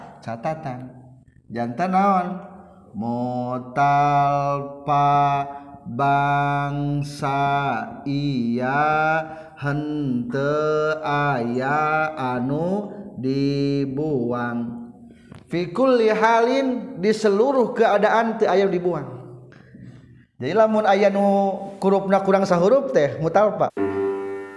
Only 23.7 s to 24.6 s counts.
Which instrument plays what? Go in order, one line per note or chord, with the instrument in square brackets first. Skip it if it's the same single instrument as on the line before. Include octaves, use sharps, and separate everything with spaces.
[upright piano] G2 G3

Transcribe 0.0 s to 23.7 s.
catatan jantan naon mutalpa bangsa iya hente aya anu dibuang. Fikulli halin di seluruh keadaan teu aya dibuang. Jadi lamun aya nu kurupna kurang sahurup teh mutalpa